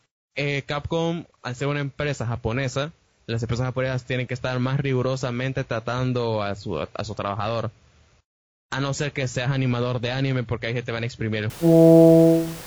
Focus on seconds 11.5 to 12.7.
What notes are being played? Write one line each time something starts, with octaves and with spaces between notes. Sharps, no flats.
E3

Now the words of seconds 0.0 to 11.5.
Eh, Capcom, al ser una empresa japonesa, las empresas japonesas tienen que estar más rigurosamente tratando a su, a su trabajador. A no ser que seas animador de anime porque ahí te van a exprimir el